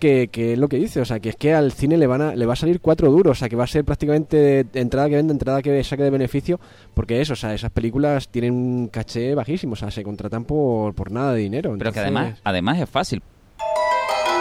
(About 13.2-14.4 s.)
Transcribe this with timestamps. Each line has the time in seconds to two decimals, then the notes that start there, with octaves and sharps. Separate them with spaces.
13.59 D#5 E5 A5
13.76 B5
13.91 C5
14.09 D#5 E5 G5 G#5 A#5
14.26 F4 B4 E5